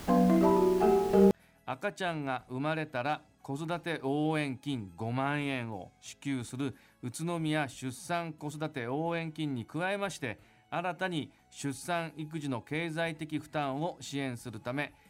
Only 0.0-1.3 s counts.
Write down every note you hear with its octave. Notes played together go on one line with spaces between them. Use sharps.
F#3 B3 D4 B4 F5 C6
E4 E5
G4 D5 E5 A5 B5
F#4
A3 G4 A4 E5 F#5 G#5
G3 G4 A4 A#4 G#5